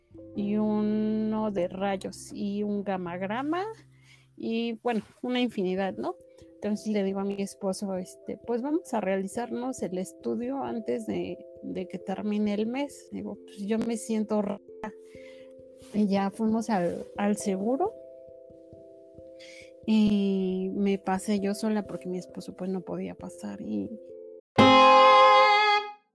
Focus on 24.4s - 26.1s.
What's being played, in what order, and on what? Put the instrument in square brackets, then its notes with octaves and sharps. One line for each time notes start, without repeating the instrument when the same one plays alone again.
[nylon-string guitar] C4 [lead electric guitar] G#4 [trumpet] C5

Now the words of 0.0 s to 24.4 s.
y uno de rayos y un gamagrama y bueno, una infinidad, ¿no? Entonces le digo a mi esposo, este, pues vamos a realizarnos el estudio antes de, que termine el mes. Digo, pues yo me siento rara. Y ya fuimos al, seguro y me pasé yo sola porque mi esposo pues no podía pasar y